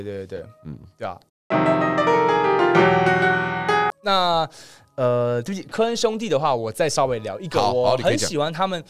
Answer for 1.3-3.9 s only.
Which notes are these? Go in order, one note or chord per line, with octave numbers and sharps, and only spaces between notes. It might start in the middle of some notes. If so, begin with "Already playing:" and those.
F2 C3 D#3 F#3 E5
E5
D#5
D5
A#4
A4
G#4
G4
F4
E2 B2 F#3 G4
F#4
F#4
G#4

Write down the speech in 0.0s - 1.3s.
对对对对，嗯嗯，对啊。